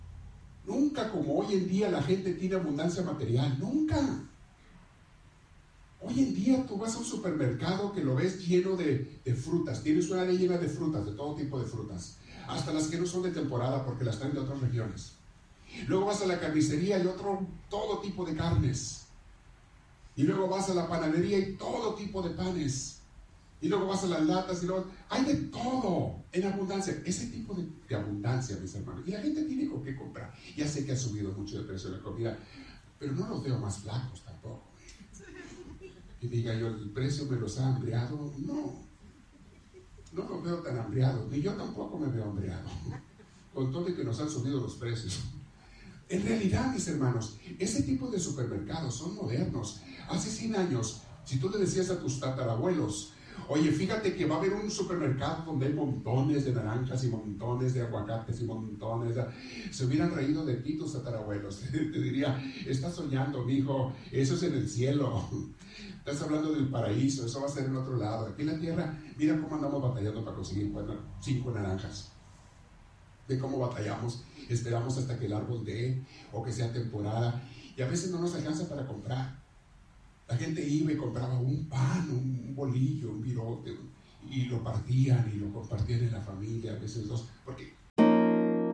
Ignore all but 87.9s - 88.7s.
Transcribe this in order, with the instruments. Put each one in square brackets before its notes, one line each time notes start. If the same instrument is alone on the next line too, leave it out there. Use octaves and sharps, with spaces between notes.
[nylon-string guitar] F3 A#3 C#4 D#4